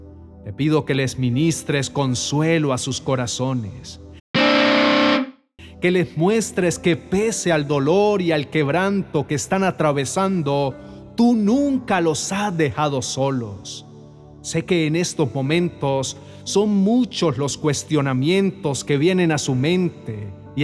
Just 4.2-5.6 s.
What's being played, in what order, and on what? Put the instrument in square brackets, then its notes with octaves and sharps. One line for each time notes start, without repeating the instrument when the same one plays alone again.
[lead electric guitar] C4 D4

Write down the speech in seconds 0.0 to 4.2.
Te pido que les ministres consuelo a sus corazones,